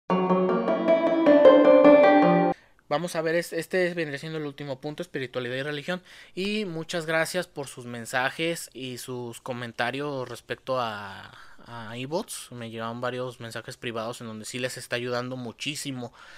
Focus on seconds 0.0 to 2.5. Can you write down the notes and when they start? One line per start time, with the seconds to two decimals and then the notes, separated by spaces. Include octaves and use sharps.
0.10 F#3
0.30 F#3
0.49 A#3
0.68 E4
0.88 E4
1.07 E4
1.26 D4
1.45 C5
1.65 D4
1.84 D4
2.03 G4
2.22 F3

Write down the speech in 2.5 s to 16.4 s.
Vamos a ver, este vendría siendo el último punto, espiritualidad y religión. Y muchas gracias por sus mensajes y sus comentarios respecto a, a iBots. Me llegaron varios mensajes privados en donde sí les está ayudando muchísimo